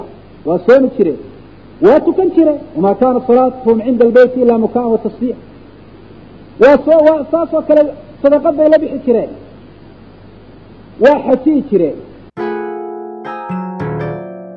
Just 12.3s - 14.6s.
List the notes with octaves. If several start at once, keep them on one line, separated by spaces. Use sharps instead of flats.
A3 F4 G#4 B4 F#5 G#5
C5 D#5 G#5 A#5 E6
F#3 E7
D#1 C#4 E5
C5 D5